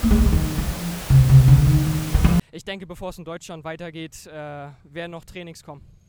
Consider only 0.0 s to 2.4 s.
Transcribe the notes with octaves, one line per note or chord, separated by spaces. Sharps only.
A#3
G#3
G3
F3
D#3
F3
C3
C3
D3
D#3
D#3
D#3
F3